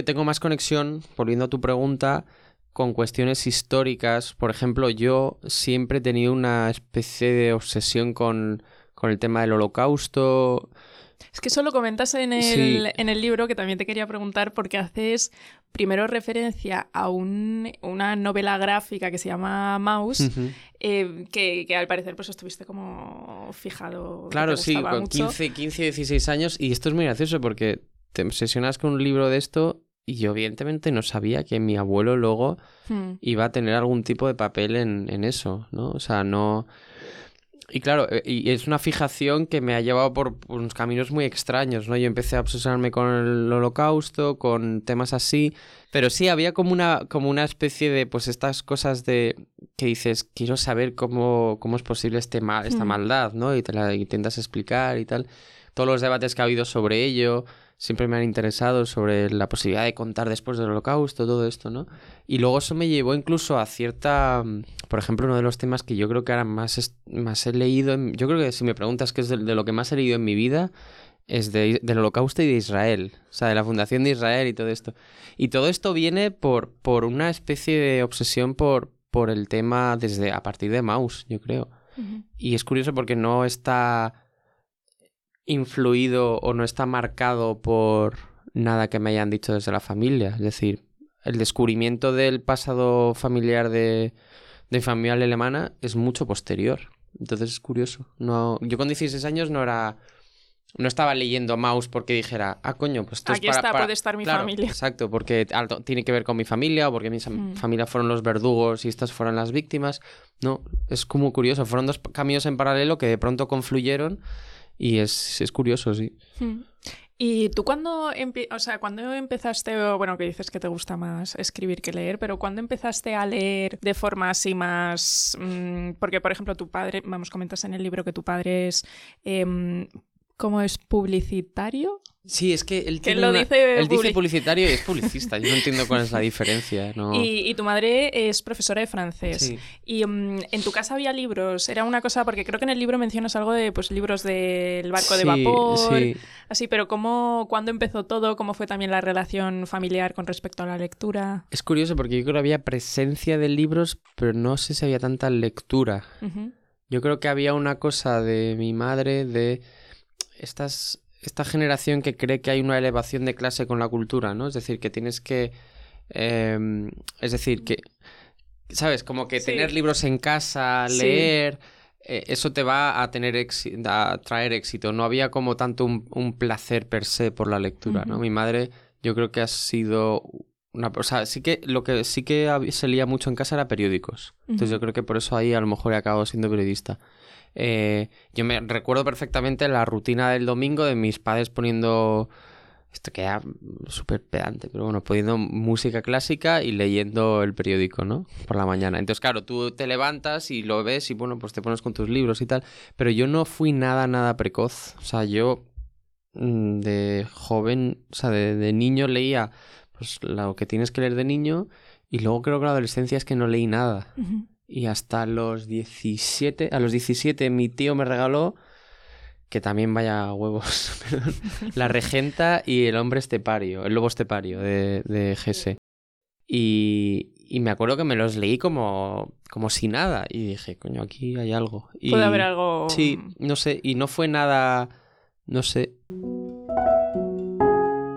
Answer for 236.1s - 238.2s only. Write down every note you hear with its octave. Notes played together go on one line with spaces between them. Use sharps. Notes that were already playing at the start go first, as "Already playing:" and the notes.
Already playing: F#3
B3
B3 E5
F#5
E5
F#3
C#3 G#4 G#5